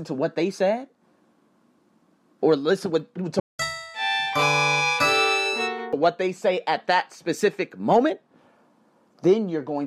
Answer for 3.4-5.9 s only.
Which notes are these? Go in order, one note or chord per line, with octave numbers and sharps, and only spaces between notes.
E5 A#5
G5 A5
D3 B4 G#5 D6
D4 E4 G4 A4 E6
A#3 F#4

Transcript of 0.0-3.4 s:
to what they said, or listen with, to